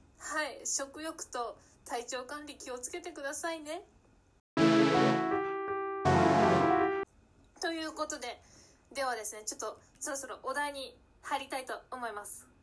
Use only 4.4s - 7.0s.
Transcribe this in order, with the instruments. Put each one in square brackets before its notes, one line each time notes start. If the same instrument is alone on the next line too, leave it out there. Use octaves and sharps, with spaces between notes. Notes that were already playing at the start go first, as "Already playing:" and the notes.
[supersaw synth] C#3 E3 A3 [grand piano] E4
[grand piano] F#4
G4
G4
[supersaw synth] F#2 C#3 E3 A3 [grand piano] F#4
[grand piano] F4
E4
F4
G4
F4
E4
F#4
G4